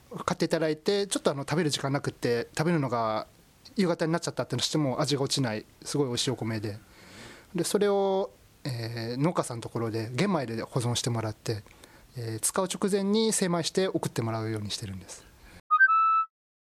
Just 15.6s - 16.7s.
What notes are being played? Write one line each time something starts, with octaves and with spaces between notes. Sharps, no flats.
D#6
G6
E6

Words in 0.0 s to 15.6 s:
買っていただいてちょっとあの食べる時間なくって食べるのが夕方になっちゃったってのしても味が落ちないすごい美味しいお米で。でそれをえー、農家さんのところで玄米で保存してもらって、えー、使う直前に精米して送ってもらうようにしてるんです。